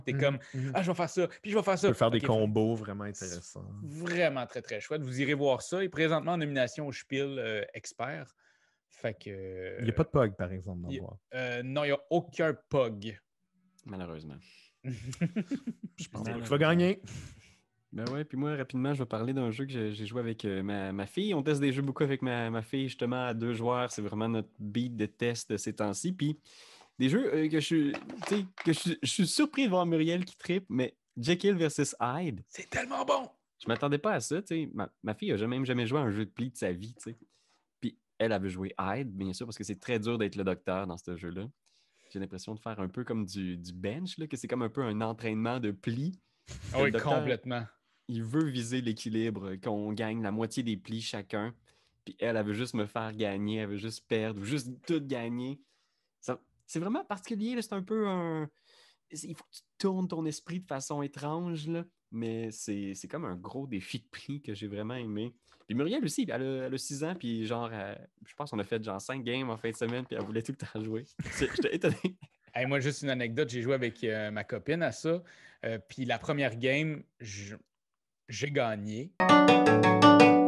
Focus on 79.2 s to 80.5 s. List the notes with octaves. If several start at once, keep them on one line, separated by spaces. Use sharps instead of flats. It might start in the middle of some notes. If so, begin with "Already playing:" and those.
Already playing: F#3 D#5
D4
B3
A2
F#3
D4
B3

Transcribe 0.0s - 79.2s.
Tu es Mhm. comme, Mhm. ah, je vais faire ça, puis je vais faire Tu ça. peux faire des combos vraiment intéressants. Vraiment très, très chouette. Vous irez voir ça. Et présentement en nomination au Spiel euh, expert. Fait que. Il n'y a pas de pug, par exemple, dans le euh, non, il n'y a aucun POG. Malheureusement. Je pense que tu vas gagner. Ben ouais, puis moi, rapidement, je vais parler d'un jeu que j'ai j'ai joué avec euh, ma, ma fille. On teste des jeux beaucoup avec ma, ma fille, justement, à deux joueurs. C'est vraiment notre beat de test de ces temps-ci. Puis des jeux euh, que je suis, tu sais, que je, suis- je suis surpris de voir Muriel qui tripe, mais Jekyll versus Hyde, C'est tellement bon! je m'attendais pas à ça, tu sais. Ma, ma fille a jamais, même jamais joué à un jeu de pli de sa vie, tu sais. Puis elle avait joué Hyde, bien sûr, parce que c'est très dur d'être le docteur dans ce jeu-là. J'ai l'impression de faire un peu comme du, du bench, là, que c'est comme un peu un entraînement de pli. Ah Le oui, docteur- complètement. il veut viser l'équilibre, qu'on gagne la moitié des plis chacun. Puis elle, elle veut juste me faire gagner, elle veut juste perdre, ou juste tout gagner. C'est vraiment particulier, c'est un peu un. Il faut que tu tournes ton esprit de façon étrange, là, mais c'est comme un gros défi de prix que j'ai vraiment aimé. Puis Muriel aussi, elle a, elle a 6 ans, puis genre, elle- je pense qu'on a fait genre 5 games en fin de semaine, puis elle voulait tout le temps jouer. J'étais étonné. Moi, juste une anecdote, j'ai joué avec euh, ma copine à ça. Euh, puis la première game, j'ai gagné.